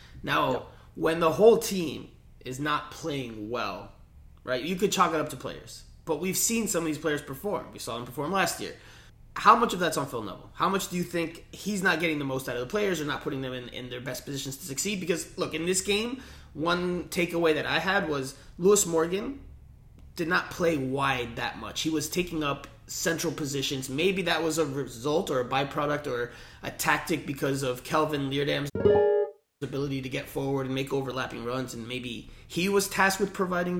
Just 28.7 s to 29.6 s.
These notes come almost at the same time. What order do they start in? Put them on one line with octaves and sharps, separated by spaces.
A#4 C#5 G#4 D5 G#5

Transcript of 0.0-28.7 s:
Now, yep. when the whole team is not playing well, right? You could chalk it up to players, but we've seen some of these players perform. We saw them perform last year. How much of that's on Phil Neville? How much do you think he's not getting the most out of the players or not putting them in, in their best positions to succeed? Because, look, in this game, one takeaway that I had was Lewis Morgan did not play wide that much. He was taking up central positions. Maybe that was a result or a byproduct or a tactic because of Kelvin Leerdam's